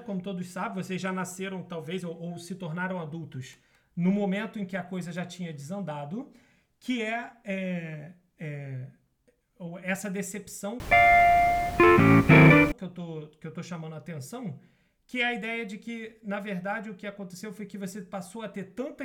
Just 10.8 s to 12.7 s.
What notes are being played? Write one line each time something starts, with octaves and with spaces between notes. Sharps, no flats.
D5 F5
F4 A4
A2 E3 C#4 G4
D#3 F#3 C4 E4 A4 A#4
D4 A#4 B4 D5